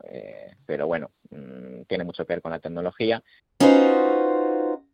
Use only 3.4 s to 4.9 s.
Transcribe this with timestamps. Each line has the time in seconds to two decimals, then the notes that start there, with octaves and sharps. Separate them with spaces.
3.60 C#4 D#4 F4 F#4 B4 C5